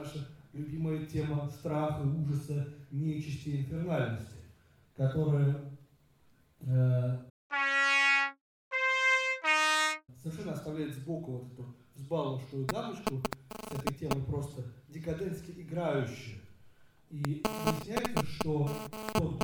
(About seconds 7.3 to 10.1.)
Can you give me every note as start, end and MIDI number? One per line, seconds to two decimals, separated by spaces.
7.52 8.26 61
8.74 9.35 72
9.44 9.91 63